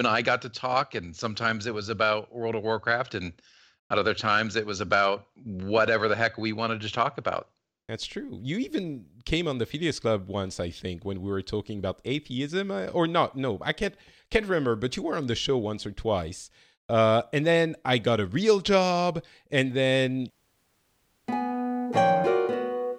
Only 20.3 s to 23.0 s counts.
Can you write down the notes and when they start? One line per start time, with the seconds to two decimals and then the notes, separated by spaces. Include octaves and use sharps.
21.28 B3 G#5
21.93 F#2 D#3 F3 C#5 D5 G5
22.24 F4 F#4 A#4 D5
22.49 B3 F#4